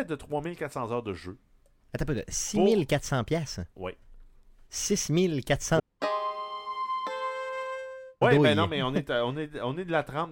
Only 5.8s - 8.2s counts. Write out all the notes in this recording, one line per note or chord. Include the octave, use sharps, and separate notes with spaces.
G4 G#4 D#5 C6
A4 C5